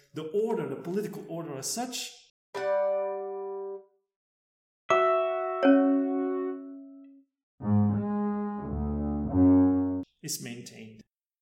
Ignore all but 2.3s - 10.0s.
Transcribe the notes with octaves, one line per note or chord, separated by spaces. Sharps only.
G3 D5 F#5
F#4 E5 D6
C#4 C#5
G#2
G#3
D2
F#2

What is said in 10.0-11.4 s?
is maintained.